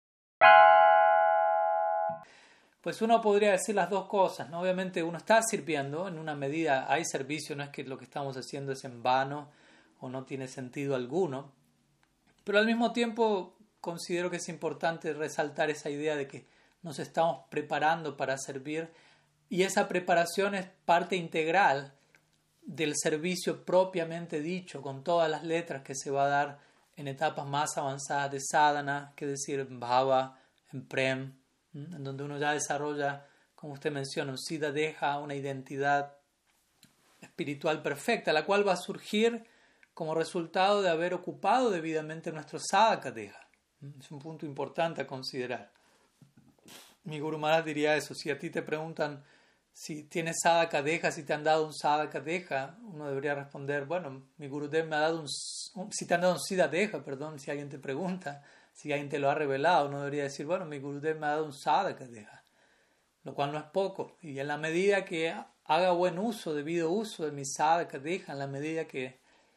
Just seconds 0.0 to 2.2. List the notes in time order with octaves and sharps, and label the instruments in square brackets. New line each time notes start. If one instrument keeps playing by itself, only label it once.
[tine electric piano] E5 F#5 G#5 C6 F6 F#6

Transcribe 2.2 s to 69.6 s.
Pues uno podría decir las dos cosas, ¿no? Obviamente uno está sirviendo, en una medida hay servicio, no es que lo que estamos haciendo es en vano, o no tiene sentido alguno. Pero al mismo tiempo considero que es importante resaltar esa idea de que nos estamos preparando para servir y esa preparación es parte integral del servicio propiamente dicho, con todas las letras que se va a dar en etapas más avanzadas de sadhana, que decir en bhava, en prem, en donde uno ya desarrolla, como usted menciona, un siddha deja una identidad espiritual perfecta, la cual va a surgir como resultado de haber ocupado debidamente nuestro sadhaka deja. Es un punto importante a considerar. Mi Guru Maharaj diría eso. Si a ti te preguntan si tienes sadhaka deja, si te han dado un sadhaka deja, uno debería responder, bueno, mi Gurudev me ha dado un, si te han dado un siddha deja, perdón, si alguien te pregunta, si alguien te lo ha revelado, uno debería decir, bueno, mi Gurudev me ha dado un sadhaka deja, lo cual no es poco. Y en la medida que haga buen uso, debido uso de mi sadhaka deja, en la medida que